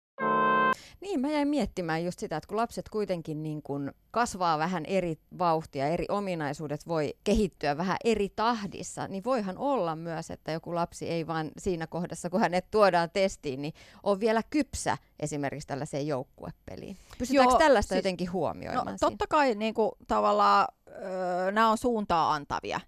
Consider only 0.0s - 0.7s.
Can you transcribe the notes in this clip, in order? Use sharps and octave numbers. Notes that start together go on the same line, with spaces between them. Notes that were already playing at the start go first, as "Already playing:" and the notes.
D#3 F#3 A3 C5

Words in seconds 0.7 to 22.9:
Niin, mä jäin miettimään just sitä, että kun lapset kuitenkin niin kun kasvaa vähän eri vauhtia, eri ominaisuudet voi kehittyä vähän eri tahdissa, niin voihan olla myös, että joku lapsi ei vaan siinä kohdassa, kun hänet tuodaan testiin, niin on vielä kypsä esimerkiksi tällaiseen joukkuepeliin. Pystytäänkö Joo, tällaista siis, jotenkin huomioimaan? No, totta kai niin kuin, tavallaan öö, nämä on suuntaa antavia.